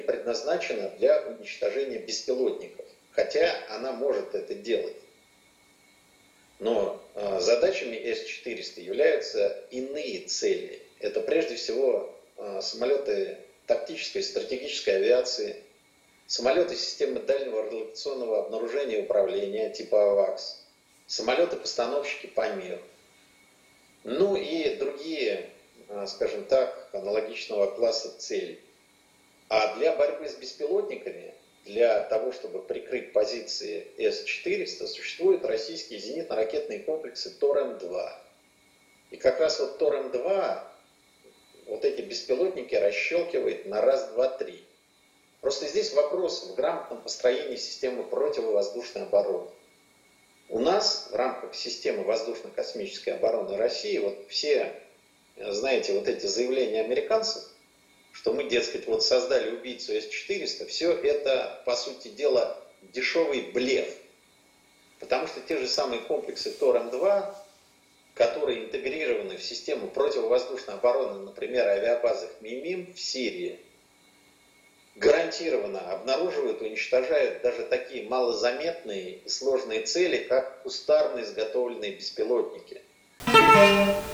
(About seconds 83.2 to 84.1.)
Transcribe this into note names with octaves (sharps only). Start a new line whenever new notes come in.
A#3
A4
E4
A4
G3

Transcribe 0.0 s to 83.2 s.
предназначена для уничтожения беспилотников, хотя она может это делать. Но э, задачами С-400 являются иные цели. Это прежде всего э, самолеты тактической и стратегической авиации, самолеты системы дальнего радиолокационного обнаружения и управления типа АВАКС, самолеты-постановщики помех, ну и другие, а, скажем так, аналогичного класса целей. А для борьбы с беспилотниками, для того, чтобы прикрыть позиции С-400, существуют российские зенитно-ракетные комплексы ТОР-М2. И как раз вот ТОР-М2 вот эти беспилотники расщелкивает на раз, два, три. Просто здесь вопрос в грамотном построении системы противовоздушной обороны. У нас в рамках системы воздушно-космической обороны России вот все, знаете, вот эти заявления американцев, что мы, дескать, вот создали убийцу С-400, все это, по сути дела, дешевый блеф. Потому что те же самые комплексы ТОР-М2, которые интегрированы в систему противовоздушной обороны, например, авиабазах МИМИМ в Сирии, гарантированно обнаруживают и уничтожают даже такие малозаметные и сложные цели, как кустарно изготовленные беспилотники